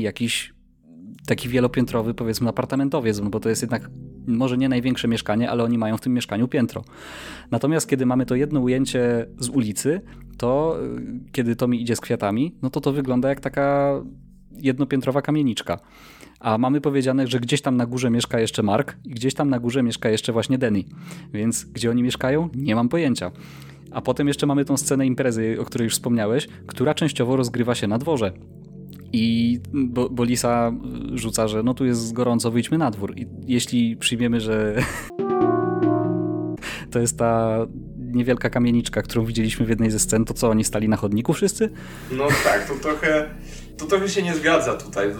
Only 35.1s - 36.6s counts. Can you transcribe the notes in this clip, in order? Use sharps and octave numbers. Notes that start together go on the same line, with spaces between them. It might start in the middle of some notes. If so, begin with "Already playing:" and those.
Already playing: F4
A#3 G4
F#4
A#2 D#4 F4
F3
A#2 D#4 F4
F3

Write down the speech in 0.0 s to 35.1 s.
jakiś taki wielopiętrowy, powiedzmy, apartamentowiec, bo to jest jednak może nie największe mieszkanie, ale oni mają w tym mieszkaniu piętro. Natomiast kiedy mamy to jedno ujęcie z ulicy, to y, kiedy to mi idzie z kwiatami, no to to wygląda jak taka jednopiętrowa kamieniczka. A mamy powiedziane, że gdzieś tam na górze mieszka jeszcze Mark i gdzieś tam na górze mieszka jeszcze właśnie Denny. Więc gdzie oni mieszkają? Nie mam pojęcia. A potem jeszcze mamy tą scenę imprezy, o której już wspomniałeś, która częściowo rozgrywa się na dworze. I bo, bo, Lisa rzuca, że no tu jest gorąco, wyjdźmy na dwór. I jeśli przyjmiemy, że